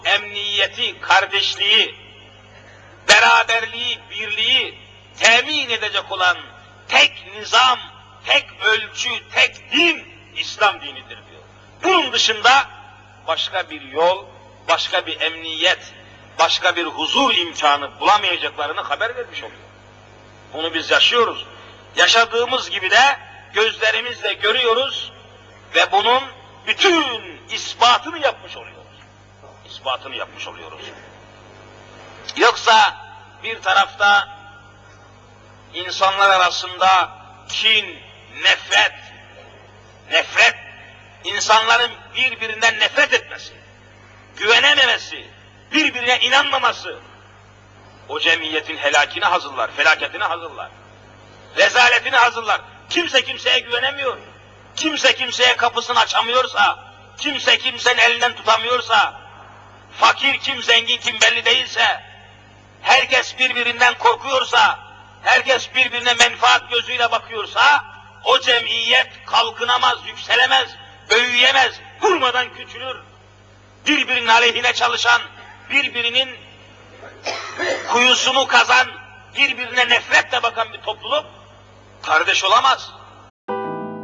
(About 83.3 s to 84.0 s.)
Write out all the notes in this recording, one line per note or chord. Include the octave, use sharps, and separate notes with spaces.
A2 G4 B4
E3 B3 D#4
A2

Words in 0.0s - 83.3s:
emniyeti, kardeşliği, beraberliği, birliği temin edecek olan tek nizam, tek ölçü, tek din İslam dinidir diyor. Bunun dışında başka bir yol, başka bir emniyet, başka bir huzur imkanı bulamayacaklarını haber vermiş oluyor. Bunu biz yaşıyoruz. Yaşadığımız gibi de gözlerimizle görüyoruz ve bunun bütün ispatını yapmış oluyoruz. İspatını yapmış oluyoruz. Yoksa bir tarafta insanlar arasında kin, nefret, nefret, insanların birbirinden nefret etmesi, güvenememesi, birbirine inanmaması, o cemiyetin helakine hazırlar, felaketine hazırlar, rezaletini hazırlar. Kimse kimseye güvenemiyor. Kimse kimseye kapısını açamıyorsa, kimse kimsenin elinden tutamıyorsa, fakir kim, zengin kim belli değilse, herkes birbirinden korkuyorsa, herkes birbirine menfaat gözüyle bakıyorsa, o cemiyet kalkınamaz, yükselemez, büyüyemez, durmadan küçülür. Birbirinin aleyhine çalışan, birbirinin kuyusunu kazan, birbirine nefretle bakan bir topluluk kardeş olamaz,